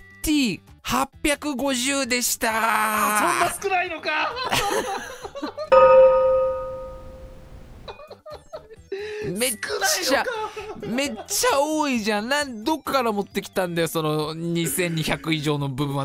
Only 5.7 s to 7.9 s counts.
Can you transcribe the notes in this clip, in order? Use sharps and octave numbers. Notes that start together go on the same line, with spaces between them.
C5 A#5 D#6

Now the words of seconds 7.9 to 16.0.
めっちゃめっちゃ多いじゃん。なんどっから持ってきたんだよその2200以上の部分は。